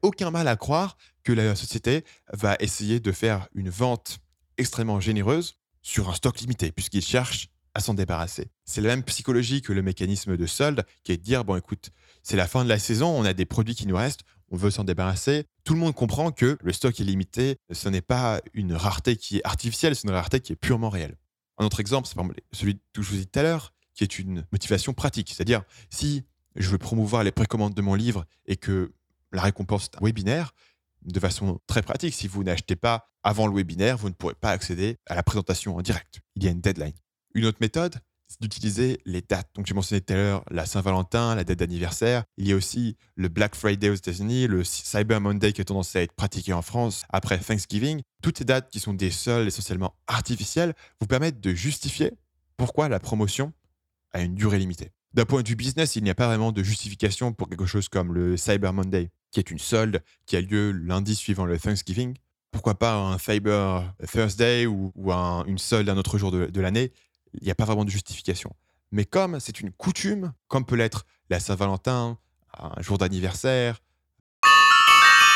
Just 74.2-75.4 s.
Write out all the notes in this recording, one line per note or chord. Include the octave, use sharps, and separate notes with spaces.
C#6 D#6 A6 E7 F#7
E6 F6
C#6 D6 C#7 E7 F#7 G7
G6 A#6
D6 D#7 F#7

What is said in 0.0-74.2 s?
aucun mal à croire que la société va essayer de faire une vente extrêmement généreuse sur un stock limité, puisqu'ils cherchent à s'en débarrasser. C'est la même psychologie que le mécanisme de solde, qui est de dire, bon écoute, c'est la fin de la saison, on a des produits qui nous restent, on veut s'en débarrasser. Tout le monde comprend que le stock est limité, ce n'est pas une rareté qui est artificielle, c'est une rareté qui est purement réelle. Un autre exemple, c'est celui que je vous ai dit tout à l'heure, qui est une motivation pratique. C'est-à-dire, si je veux promouvoir les précommandes de mon livre et que la récompense est un webinaire, de façon très pratique. Si vous n'achetez pas avant le webinaire, vous ne pourrez pas accéder à la présentation en direct. Il y a une deadline. Une autre méthode, c'est d'utiliser les dates. Donc, j'ai mentionné tout à l'heure la Saint-Valentin, la date d'anniversaire. Il y a aussi le Black Friday aux États-Unis, le Cyber Monday qui a tendance à être pratiqué en France après Thanksgiving. Toutes ces dates qui sont des soldes essentiellement artificielles vous permettent de justifier pourquoi la promotion a une durée limitée. D'un point de vue business, il n'y a pas vraiment de justification pour quelque chose comme le Cyber Monday qui est une solde qui a lieu lundi suivant le Thanksgiving. Pourquoi pas un Cyber Thursday ou, une solde un autre jour de, l'année? Il n'y a pas vraiment de justification. Mais comme c'est une coutume, comme peut l'être la Saint-Valentin, un jour d'anniversaire,